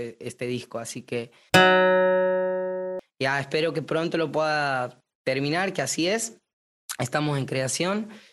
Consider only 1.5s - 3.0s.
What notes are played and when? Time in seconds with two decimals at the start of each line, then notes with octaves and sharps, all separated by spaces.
1.54 F#3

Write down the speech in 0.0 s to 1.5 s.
eh, este disco. Así que